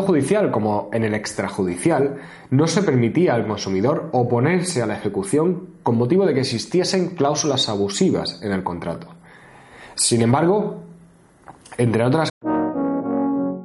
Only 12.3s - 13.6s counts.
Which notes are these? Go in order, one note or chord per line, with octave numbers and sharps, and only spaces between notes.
A#2 F#3 A#3 D#4
F#2 E3 G#3 B3 C#4
A#2 F#3 A#3 C#4
D#2 C#3 F#3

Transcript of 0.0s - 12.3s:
judicial como en el extrajudicial, no se permitía al consumidor oponerse a la ejecución con motivo de que existiesen cláusulas abusivas en el contrato. Sin embargo, entre otras